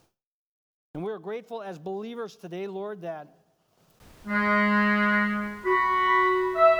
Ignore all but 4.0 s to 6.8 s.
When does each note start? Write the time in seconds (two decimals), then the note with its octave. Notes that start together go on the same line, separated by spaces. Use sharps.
4.28 G#3
5.65 F#4 B5
6.56 E5